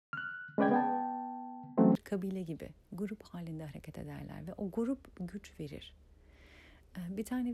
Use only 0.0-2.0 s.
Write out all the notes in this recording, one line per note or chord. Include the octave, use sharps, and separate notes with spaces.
F6 F#6
G#3 C#4 B4 D5 G5 G#6
B3 G5 A5
E3 F#3 A3 C4 C#4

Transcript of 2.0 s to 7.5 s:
kabile gibi grup halinde hareket ederler ve o grup güç verir. Bir tane